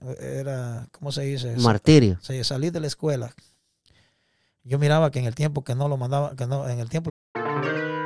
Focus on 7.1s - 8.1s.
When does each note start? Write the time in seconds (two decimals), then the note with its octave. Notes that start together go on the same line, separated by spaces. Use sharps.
7.35 A#2 A4
7.45 D3 A4
7.56 C3
7.62 C#5
7.65 D#3 C5
7.76 B4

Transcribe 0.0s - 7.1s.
era, ¿cómo se dice? Martirio. Sí, salir de la escuela yo miraba que en el tiempo que no lo mandaba, que no, en el tiempo